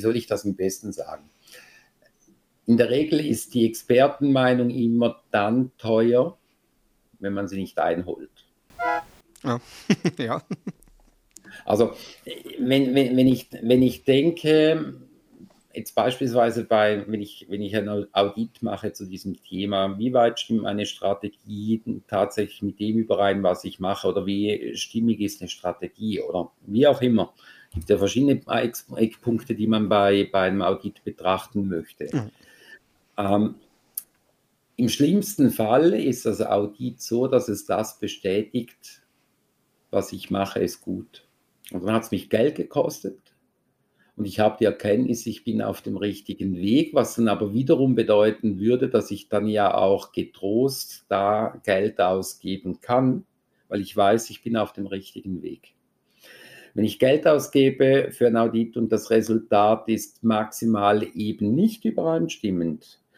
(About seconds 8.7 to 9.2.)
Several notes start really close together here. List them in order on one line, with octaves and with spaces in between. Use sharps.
F5 B4 E4 G#5